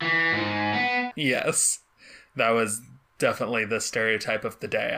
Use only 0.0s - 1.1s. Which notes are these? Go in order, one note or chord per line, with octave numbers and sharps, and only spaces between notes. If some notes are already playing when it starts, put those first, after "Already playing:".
E3
G#2
B3